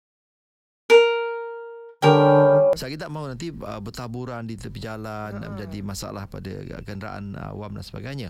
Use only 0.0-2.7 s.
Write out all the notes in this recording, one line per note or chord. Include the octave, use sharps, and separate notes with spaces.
A#4
D3 G3 C#4 A#4 G5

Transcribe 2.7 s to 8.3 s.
Saya tak mahu nanti uh, bertaburan di tepi jalan uh-huh. menjadi masalah pada kenderaan uh, awam dan sebagainya.